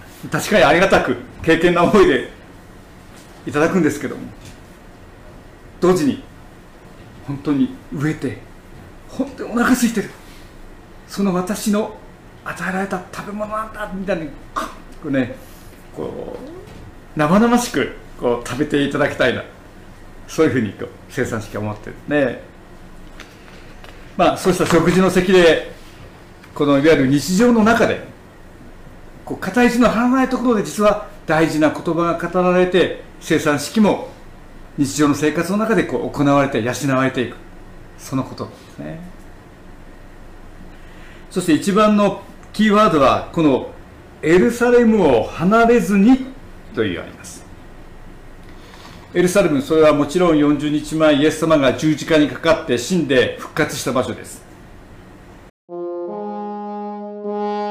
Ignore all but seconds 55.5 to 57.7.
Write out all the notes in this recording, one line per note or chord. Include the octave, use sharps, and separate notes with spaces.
F3
G#3
G#3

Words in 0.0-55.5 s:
確かにありがたく経験な思いでいただくんですけども同時に本当に飢えて本当にお腹空いてる。その私の与えられた食べ物なんだみたいにこうねこう生々しくこう食べていただきたいな。そういうふうにこう生産式は思ってるねまあそうした食事の席でこのいわゆる日常の中でこう片一の張らないところで実は大事な言葉が語られて生産式も日常の生活の中でこう行われて養われていくそのことですねそして一番のキーワードはこのエルサレムを離れずにというあります エルサレムそれはもちろん40日前イエス様が十字架にかかって死んで復活した場所です。